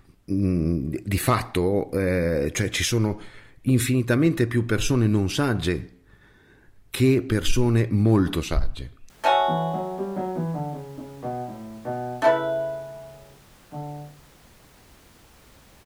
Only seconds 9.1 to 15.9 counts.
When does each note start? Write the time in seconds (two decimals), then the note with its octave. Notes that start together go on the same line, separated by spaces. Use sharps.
9.24 A3 C#4 F#4
9.48 E3
9.74 F#3
9.98 G3
10.16 F#3
10.36 E3
10.54 D3
10.73 C#3
10.98 C#3
11.23 B2
11.48 A2
11.85 B2
12.22 C#3 A3 E4 B4
13.72 D3